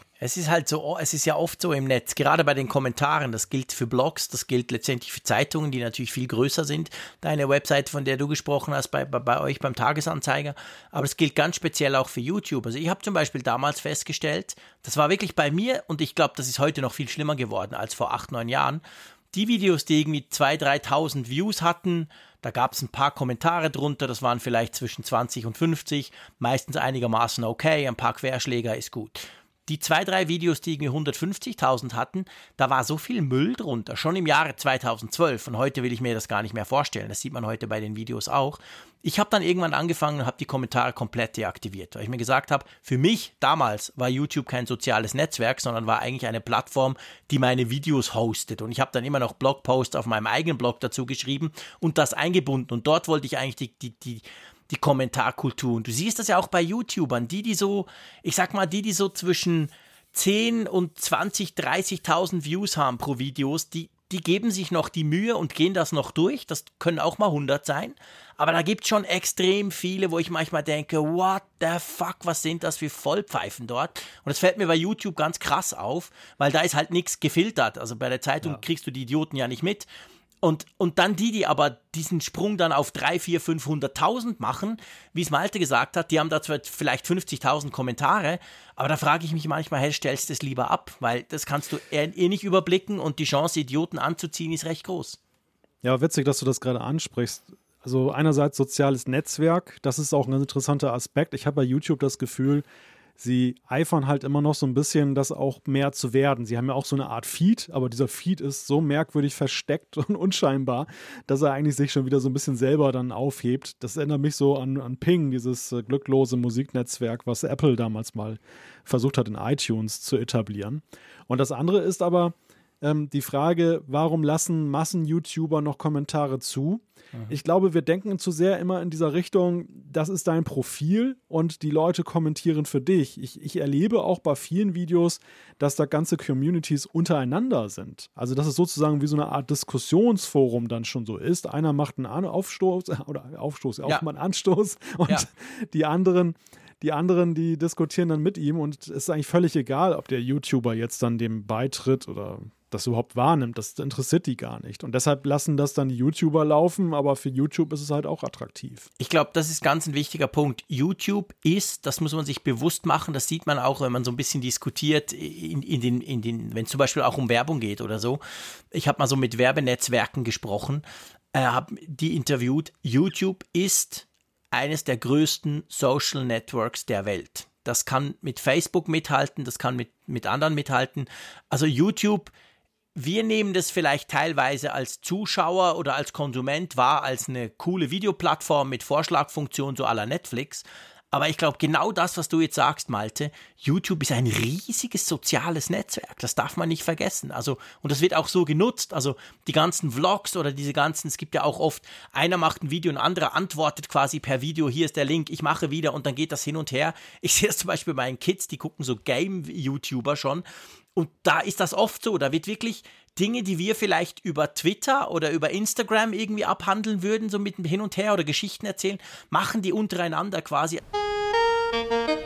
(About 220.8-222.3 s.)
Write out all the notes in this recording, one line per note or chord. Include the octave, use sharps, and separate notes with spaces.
G#4
A#4
A#3
A#3
D#4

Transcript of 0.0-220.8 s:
Es ist halt so, es ist ja oft so im Netz, gerade bei den Kommentaren, das gilt für Blogs, das gilt letztendlich für Zeitungen, die natürlich viel größer sind. Deine Website, von der du gesprochen hast, bei, bei, bei euch beim Tagesanzeiger, aber es gilt ganz speziell auch für YouTube. Also ich habe zum Beispiel damals festgestellt, das war wirklich bei mir und ich glaube, das ist heute noch viel schlimmer geworden als vor acht, neun Jahren. Die Videos, die irgendwie 2.000, 3.000 Views hatten, da gab es ein paar Kommentare drunter, das waren vielleicht zwischen 20 und 50, meistens einigermaßen okay, ein paar Querschläger ist gut die zwei, drei Videos, die irgendwie 150.000 hatten, da war so viel Müll drunter, schon im Jahre 2012. Und heute will ich mir das gar nicht mehr vorstellen. Das sieht man heute bei den Videos auch. Ich habe dann irgendwann angefangen und habe die Kommentare komplett deaktiviert, weil ich mir gesagt habe, für mich damals war YouTube kein soziales Netzwerk, sondern war eigentlich eine Plattform, die meine Videos hostet. Und ich habe dann immer noch Blogposts auf meinem eigenen Blog dazu geschrieben und das eingebunden. Und dort wollte ich eigentlich die, die, die die Kommentarkultur. Und du siehst das ja auch bei YouTubern, die, die so, ich sag mal, die, die so zwischen 10 und 20, 30.000 Views haben pro Videos, die, die geben sich noch die Mühe und gehen das noch durch. Das können auch mal 100 sein. Aber da gibt es schon extrem viele, wo ich manchmal denke, what the fuck, was sind das für Vollpfeifen dort? Und das fällt mir bei YouTube ganz krass auf, weil da ist halt nichts gefiltert. Also bei der Zeitung ja. kriegst du die Idioten ja nicht mit. Und, und dann die, die aber diesen Sprung dann auf 3, 4, 500.000 machen, wie es Malte gesagt hat, die haben da vielleicht 50.000 Kommentare, aber da frage ich mich manchmal, hey, stellst du es lieber ab, weil das kannst du eh, eh nicht überblicken und die Chance, Idioten anzuziehen, ist recht groß. Ja, witzig, dass du das gerade ansprichst. Also einerseits soziales Netzwerk, das ist auch ein interessanter Aspekt. Ich habe bei YouTube das Gefühl, sie eifern halt immer noch so ein bisschen, das auch mehr zu werden. Sie haben ja auch so eine Art Feed, aber dieser Feed ist so merkwürdig versteckt und unscheinbar, dass er eigentlich sich schon wieder so ein bisschen selber dann aufhebt. Das erinnert mich so an, an Ping, dieses äh, glücklose Musiknetzwerk, was Apple damals mal versucht hat in iTunes zu etablieren. Und das andere ist aber, ähm, die Frage, warum lassen Massen-YouTuber noch Kommentare zu? Mhm. Ich glaube, wir denken zu sehr immer in dieser Richtung, das ist dein Profil und die Leute kommentieren für dich. Ich, ich erlebe auch bei vielen Videos, dass da ganze Communities untereinander sind. Also, dass es sozusagen wie so eine Art Diskussionsforum dann schon so ist. Einer macht einen Aufstoß oder Aufstoß, auch ja. mal einen Anstoß und ja. die anderen die anderen, die diskutieren dann mit ihm und es ist eigentlich völlig egal, ob der YouTuber jetzt dann dem beitritt oder das überhaupt wahrnimmt. Das interessiert die gar nicht. Und deshalb lassen das dann die YouTuber laufen, aber für YouTube ist es halt auch attraktiv. Ich glaube, das ist ganz ein wichtiger Punkt. YouTube ist, das muss man sich bewusst machen, das sieht man auch, wenn man so ein bisschen diskutiert, in, in den, in den, wenn es zum Beispiel auch um Werbung geht oder so. Ich habe mal so mit Werbenetzwerken gesprochen, äh, habe die interviewt. YouTube ist eines der größten Social Networks der Welt. Das kann mit Facebook mithalten, das kann mit, mit anderen mithalten. Also YouTube wir nehmen das vielleicht teilweise als Zuschauer oder als Konsument wahr, als eine coole Videoplattform mit Vorschlagfunktion so la Netflix. Aber ich glaube, genau das, was du jetzt sagst, Malte, YouTube ist ein riesiges soziales Netzwerk. Das darf man nicht vergessen. Also, und das wird auch so genutzt. Also, die ganzen Vlogs oder diese ganzen, es gibt ja auch oft, einer macht ein Video und ein anderer antwortet quasi per Video, hier ist der Link, ich mache wieder und dann geht das hin und her. Ich sehe es zum Beispiel bei meinen Kids, die gucken so Game-YouTuber schon und da ist das oft so. Da wird wirklich Dinge, die wir vielleicht über Twitter oder über Instagram irgendwie abhandeln würden, so mit hin und her oder Geschichten erzählen, machen die untereinander quasi.